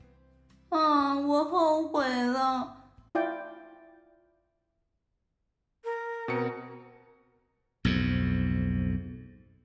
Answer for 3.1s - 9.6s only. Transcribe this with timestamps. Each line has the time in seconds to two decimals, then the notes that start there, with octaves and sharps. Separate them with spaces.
3.15 E4 F4 D5 G5
5.84 A#4
6.28 B2 C4 C#7
7.85 B1 F2 G#2